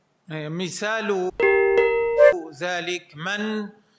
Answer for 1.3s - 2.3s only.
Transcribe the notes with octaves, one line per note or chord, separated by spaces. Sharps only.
G4 A#4
A#4
C5 D5